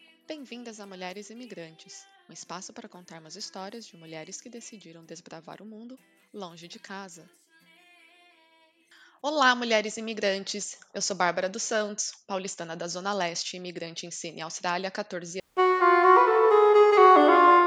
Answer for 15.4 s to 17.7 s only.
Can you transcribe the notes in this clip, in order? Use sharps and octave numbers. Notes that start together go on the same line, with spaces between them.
F#4
F4
F#4
B4
A4
G#4
G#4
G#4
F#4
D4
F4